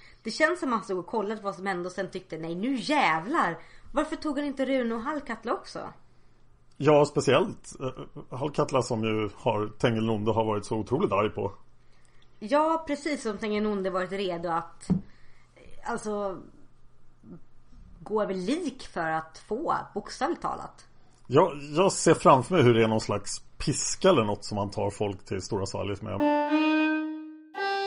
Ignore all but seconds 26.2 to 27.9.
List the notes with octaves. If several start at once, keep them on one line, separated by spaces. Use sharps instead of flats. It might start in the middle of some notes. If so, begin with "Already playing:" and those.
Already playing: D4
D#4
G4